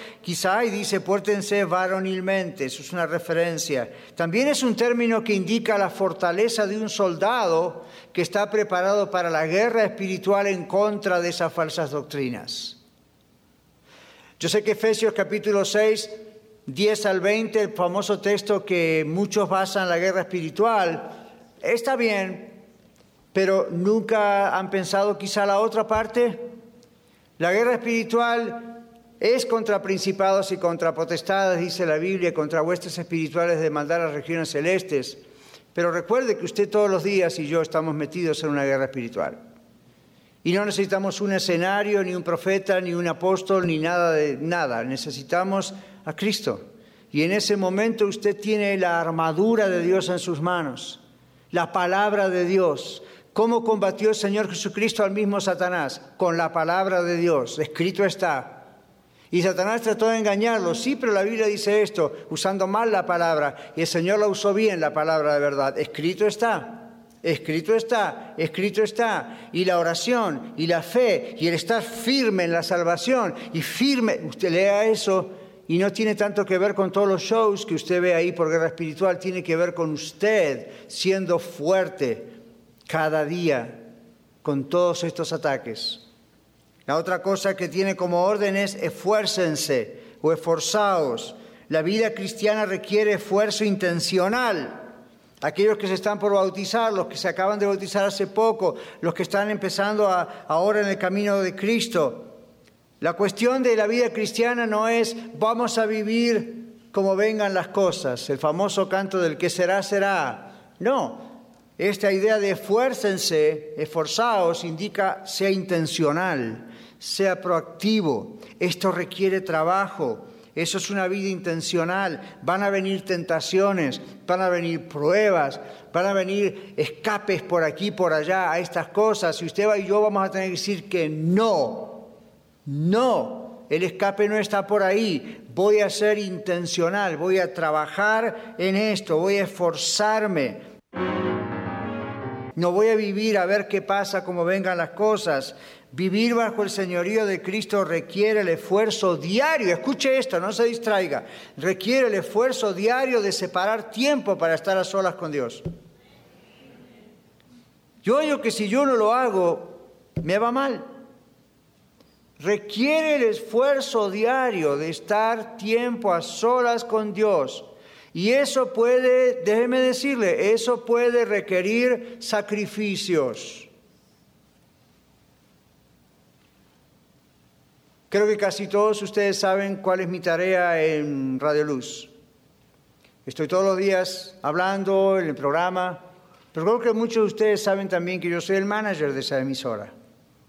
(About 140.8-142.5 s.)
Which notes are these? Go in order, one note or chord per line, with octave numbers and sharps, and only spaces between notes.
F#2 F#3 C4 D#4 F#4
G#2
G#2
A#2
A#2
F#2
F2
G#2 A#3 C#4 G#4
A#2
C3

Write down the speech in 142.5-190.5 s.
no voy a vivir a ver qué pasa, cómo vengan las cosas. Vivir bajo el señorío de Cristo requiere el esfuerzo diario, escuche esto, no se distraiga, requiere el esfuerzo diario de separar tiempo para estar a solas con Dios. Yo oigo que si yo no lo hago, me va mal. Requiere el esfuerzo diario de estar tiempo a solas con Dios. Y eso puede, déjeme decirle, eso puede requerir sacrificios. Creo que casi todos ustedes saben cuál es mi tarea en Radio Luz. Estoy todos los días hablando en el programa, pero creo que muchos de ustedes saben también que yo soy el manager de esa emisora.